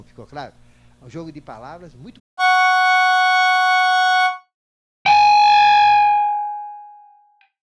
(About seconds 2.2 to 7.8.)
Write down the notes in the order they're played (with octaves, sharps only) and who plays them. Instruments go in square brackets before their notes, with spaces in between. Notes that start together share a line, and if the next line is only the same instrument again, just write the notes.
[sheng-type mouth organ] F#5 C#6
[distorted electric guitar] G5 G#5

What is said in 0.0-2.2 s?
ficou claro? Um jogo de palavras muito